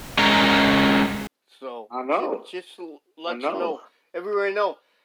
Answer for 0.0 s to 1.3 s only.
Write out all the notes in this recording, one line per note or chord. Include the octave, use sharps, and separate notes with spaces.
G#3 C#4 A#4 A#5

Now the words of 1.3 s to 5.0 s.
So I know. Just, just to I let know. you know, everybody know.